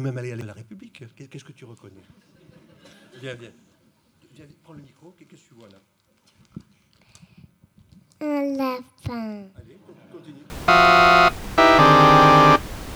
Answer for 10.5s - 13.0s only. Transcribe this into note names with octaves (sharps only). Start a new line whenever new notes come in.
F3 F#4 E5 F5 D#6
D#4 E4 G4 B4 E5
D3 D#3 C4 G4 G#4 D5